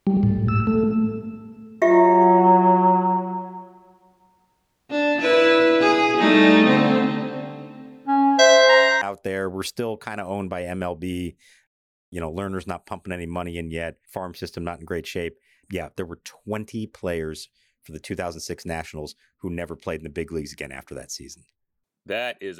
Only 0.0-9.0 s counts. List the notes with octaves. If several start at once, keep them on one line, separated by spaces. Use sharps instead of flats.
G3
A2
E6
A3
F#3 F4 G4 E5
D4
E4 B4
G#4
G3 A3 D#4
D3 C4
C#4
C5 E5
A#5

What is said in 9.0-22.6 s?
out there. We're still kind of owned by MLB. You know, Lerners not pumping any money in yet. Farm system not in great shape. Yeah, there were 20 players for the 2006 Nationals who never played in the big leagues again after that season. That is